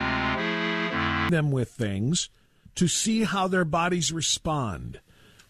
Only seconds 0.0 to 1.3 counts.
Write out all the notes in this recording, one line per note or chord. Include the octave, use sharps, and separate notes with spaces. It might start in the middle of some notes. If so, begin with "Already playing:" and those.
Already playing: D2 C3 G#3 C4 F4
F3 A3 E4 G#4
F2 D3 A3 E4